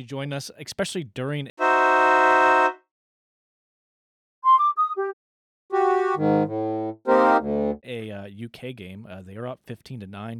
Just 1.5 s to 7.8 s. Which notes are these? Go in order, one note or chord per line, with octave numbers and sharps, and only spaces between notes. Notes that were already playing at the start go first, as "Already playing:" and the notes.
D#4 F#4 C5 E5
C6
D6
D#6
G4
F#4 G4
G#2 D#3
A2
A#3 C4 D#4 G4 A#4 C5
D2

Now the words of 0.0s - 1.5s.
you joined us, especially during